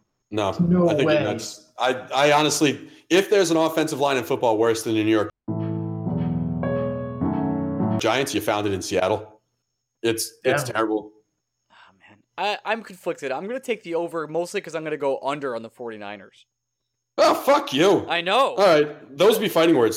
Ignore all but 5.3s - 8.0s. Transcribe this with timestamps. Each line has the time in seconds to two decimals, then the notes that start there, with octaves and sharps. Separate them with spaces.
5.48 A2 E3 A3
6.06 E2 B2 F#3
6.63 B2 G#3 C#5
7.21 F#2 D#3 F#3 A3
7.79 A2 F#3 A3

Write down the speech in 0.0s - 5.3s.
No, No I think way. you're nuts. I, I honestly, if there's an offensive line in football worse than the New York